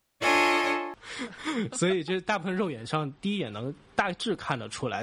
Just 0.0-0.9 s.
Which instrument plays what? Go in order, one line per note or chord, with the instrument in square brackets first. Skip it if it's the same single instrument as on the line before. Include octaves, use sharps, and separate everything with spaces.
[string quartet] D4 F4 A4 C#5 D#5 G#5